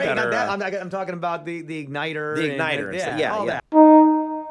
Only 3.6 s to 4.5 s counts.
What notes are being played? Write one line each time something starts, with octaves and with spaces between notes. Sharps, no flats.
D#4